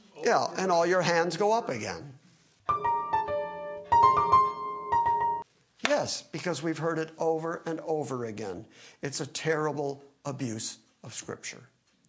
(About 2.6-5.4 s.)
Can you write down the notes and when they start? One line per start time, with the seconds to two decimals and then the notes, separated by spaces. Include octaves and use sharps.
2.69 D6
2.84 A#5
3.13 A5
3.28 D5
3.92 A#5
4.03 C6
4.17 D6
4.32 C6
4.92 A#5
5.06 A#5
5.21 A#5